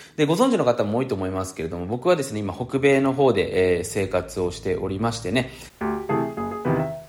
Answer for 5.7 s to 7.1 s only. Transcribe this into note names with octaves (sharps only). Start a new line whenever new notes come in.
D2 G4
C3 E3 A3 G#4
F#1 G#4
G#4
E2 C3 D#3 B4
E5